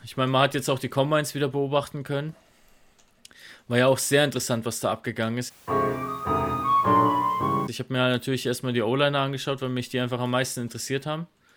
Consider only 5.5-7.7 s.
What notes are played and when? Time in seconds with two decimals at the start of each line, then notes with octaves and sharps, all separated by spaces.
5.68 D2 C3 F3 G#3 C#6
5.88 D6
6.06 D#6
6.25 E1 D2 C3 D#3 D#6
6.44 D#6
6.63 C#6
6.83 B1 A#2 F#3 A3 D4 C6
7.02 B5
7.22 C6
7.40 C#2 C#3 E3 G3 C#6